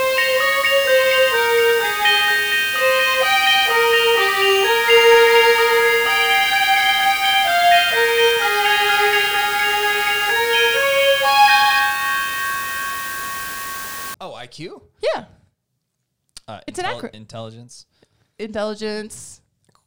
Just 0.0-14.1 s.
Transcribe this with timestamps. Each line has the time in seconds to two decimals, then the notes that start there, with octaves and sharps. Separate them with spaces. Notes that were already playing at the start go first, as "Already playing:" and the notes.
Already playing: C5
0.17 A#6 C#7 F7
0.40 C#5 D#6
0.64 A#6 C#7 F7
0.87 C5 G6
1.11 C#7 F7
1.34 A#4 G6
1.58 C#7 F7
1.81 G#4 G6
2.05 A#6 D#7 G7
2.28 G6
2.52 A#6 D#7 G7
2.76 C5 D#6
2.99 A#6 D#7 G7
3.23 G5 D#6
3.46 A#6 D#7 G7
3.70 A#4 D#6
3.93 A#6 F7
4.17 G4 D#6
4.41 A#6 F7
4.64 A#4 G#6
4.88 C7 F7
5.12 G#6
5.35 C7 F7
5.58 D#6
5.82 G#6 C7
6.06 G5 D#6
6.30 G#6 C7
6.53 G#6
6.76 C#7 G7
7.00 G5 G#6
7.24 C#7 G7
7.47 F5 G6
7.71 A#6 D#7 G7
7.94 A#4 G6
8.18 A#6 D#7 G7
8.42 G#4 F6
8.65 G#6 C#7 F7
8.89 F6
9.13 G#6 C#7 F7
9.35 G#4 G#6
9.59 C#7 F7
9.83 G#6
10.07 C#7 F7
10.29 A#4 G#6
10.53 D#7 G7
10.77 C#5 G#6
11.00 D#7 G7
11.24 G#5 C#6
11.48 G6 A#6
11.72 C#6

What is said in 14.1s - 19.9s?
Oh, IQ? Yeah. Uh, It's an acro- Intelligence. Intelligence.